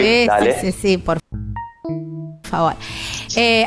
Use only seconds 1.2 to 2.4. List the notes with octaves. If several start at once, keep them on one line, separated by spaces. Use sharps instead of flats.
A#1 G#2
A#5
D#3 E4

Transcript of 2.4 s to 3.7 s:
favor. Eh,